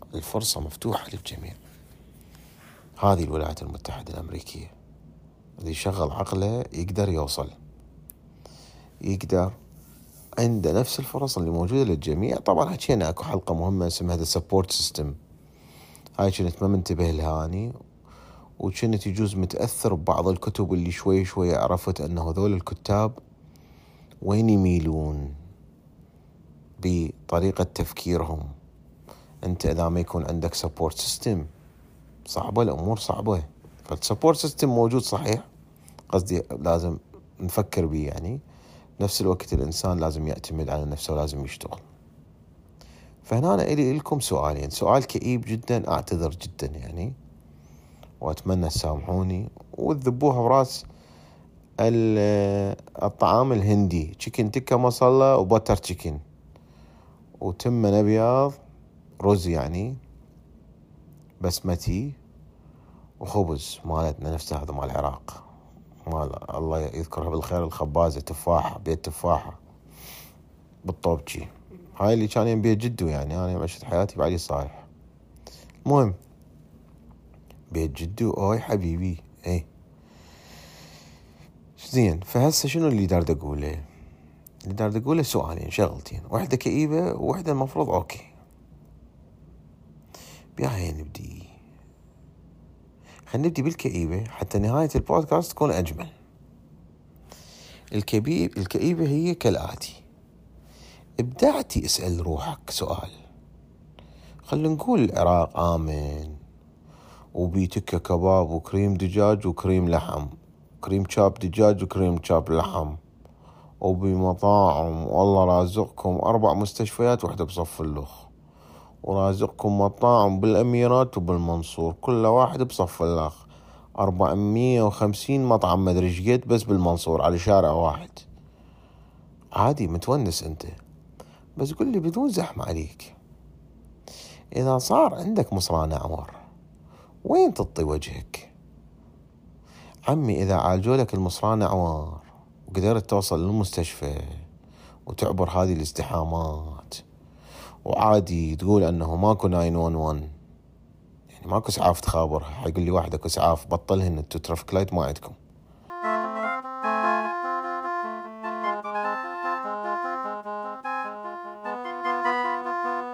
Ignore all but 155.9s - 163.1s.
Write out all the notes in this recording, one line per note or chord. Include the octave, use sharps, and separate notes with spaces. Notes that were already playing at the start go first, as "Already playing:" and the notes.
Already playing: F4
A3 E5
C4
E5
C4 F5
C4
A3 G#5
F4
F4
C4
F4
F4
A3
A3
F4 A5
G#3 C6
G#3 D6
G#5
C4 A5
F4
C4
G#3
F4
C4
G#3
G#3
C4
C4 G#5
G#3
F4
G#3
B3 A5
F4 C6
B3 C6
B3 B5
F4
F4
B3